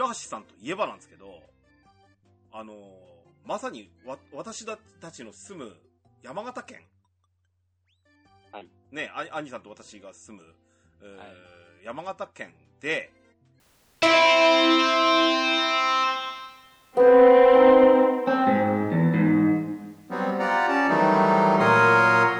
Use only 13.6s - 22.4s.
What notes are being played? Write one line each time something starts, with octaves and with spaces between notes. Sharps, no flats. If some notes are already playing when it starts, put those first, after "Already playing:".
C4 E4
B3 C4 C5
D#4
C4
G#2
E2
G#2
F#3 G3 B3 C4
F4 G4 D5 F#5 A#5
C#4 D5 A5
D#3 E3 F#3 G3 A3 D#4
A#2 F#3 A#4 C#5 C6 D#6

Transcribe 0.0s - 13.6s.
白橋さんといえばなんですけど、あのーまさにわ、私たちの住む山形県？はい。ね、あ兄さんと私が住む、えーはい山形県で、